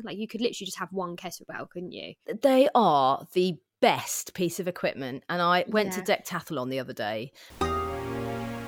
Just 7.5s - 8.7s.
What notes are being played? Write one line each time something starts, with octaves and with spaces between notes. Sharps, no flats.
E2 A#2 A#3 C#4 G4 F5 D#6 A#6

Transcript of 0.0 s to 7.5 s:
Like you could literally just have one kettlebell, couldn't you? They are the best piece of equipment. And I went Yeah. to Decathlon the other day,